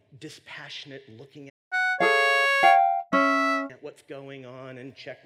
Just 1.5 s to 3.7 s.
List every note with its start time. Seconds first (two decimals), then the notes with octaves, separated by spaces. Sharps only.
1.73 F#5
2.00 G#4 A4 C#5 F5
2.63 F5 G5
3.13 C#4 E5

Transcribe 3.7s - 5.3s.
at what's going on and check